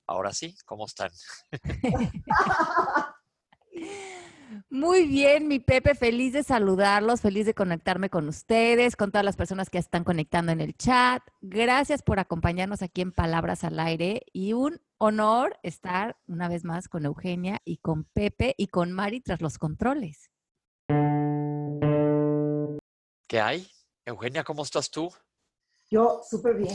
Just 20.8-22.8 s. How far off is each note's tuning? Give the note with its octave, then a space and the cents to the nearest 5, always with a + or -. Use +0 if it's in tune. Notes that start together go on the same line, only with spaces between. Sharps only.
D3 +5
D3 +20